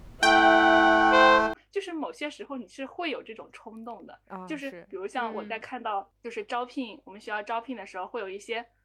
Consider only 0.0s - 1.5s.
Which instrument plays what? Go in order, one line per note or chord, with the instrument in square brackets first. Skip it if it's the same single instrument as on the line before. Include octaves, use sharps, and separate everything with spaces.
[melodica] A3 [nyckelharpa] E4 F#5 [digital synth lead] G5
[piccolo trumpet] C5